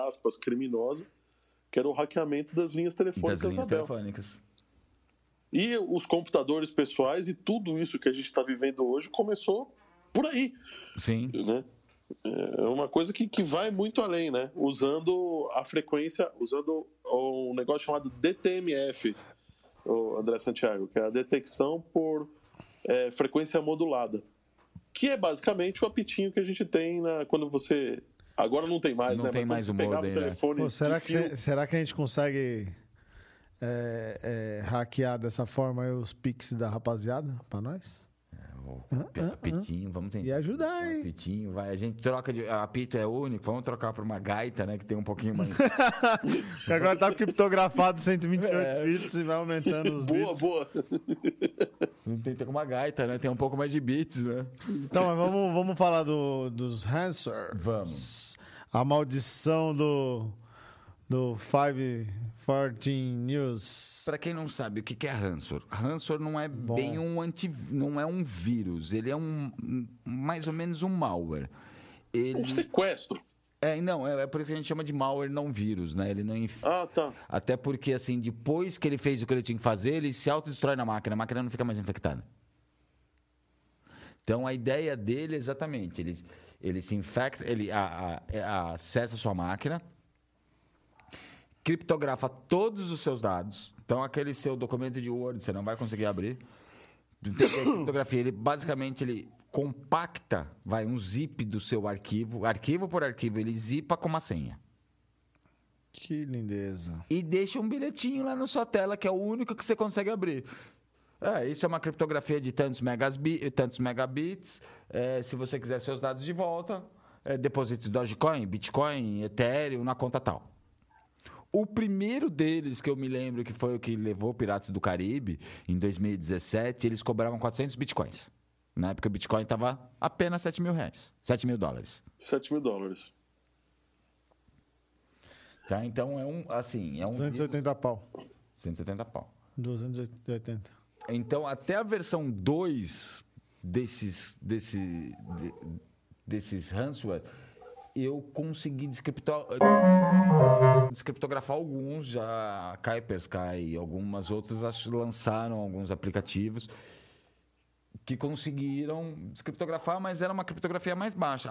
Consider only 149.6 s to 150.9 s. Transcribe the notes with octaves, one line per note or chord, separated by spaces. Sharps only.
G#3 C#5 F5
F#3
F3
F#3
F#3
D#3
C3 C5 D#5
C3
C3